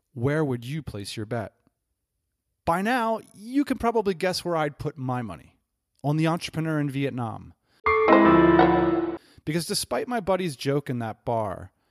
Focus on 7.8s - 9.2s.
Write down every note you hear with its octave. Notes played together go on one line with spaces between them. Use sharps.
A4 C#6 D6 C7
G#3 C4 E4 C5
D1 F3 E6
C#5 E5 F#5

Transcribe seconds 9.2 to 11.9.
Because despite my buddy's joke in that bar,